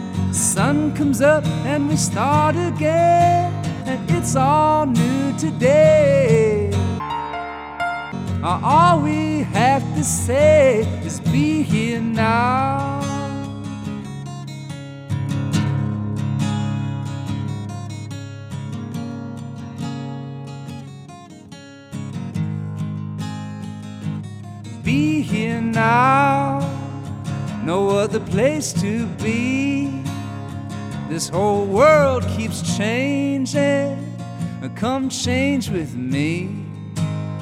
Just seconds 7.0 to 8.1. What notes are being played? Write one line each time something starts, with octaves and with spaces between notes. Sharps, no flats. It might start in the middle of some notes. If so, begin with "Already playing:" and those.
Already playing: D2 D3 A5 C6
A#5
F5
F5